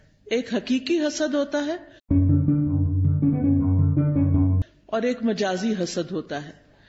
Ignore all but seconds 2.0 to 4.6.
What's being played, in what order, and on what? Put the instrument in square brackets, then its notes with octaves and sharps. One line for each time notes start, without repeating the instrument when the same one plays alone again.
[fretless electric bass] F#2 C#4
D3 D4
D3 D4
F#2
F#2
D3
D3 C#4
B3
F#2 C#4
F#2
D3
D3 D4
F#2 C#4
F#2 C#4